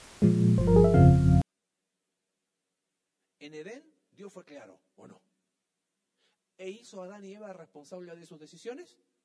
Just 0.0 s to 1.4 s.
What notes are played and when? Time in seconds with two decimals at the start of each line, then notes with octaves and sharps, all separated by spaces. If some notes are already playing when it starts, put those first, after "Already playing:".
0.22 A#2 F3 G#3
0.58 G1 G2 F3 C5
0.67 A#4
0.76 G#4
0.84 E5
0.94 G1 F2 C#3 F3 C4 F5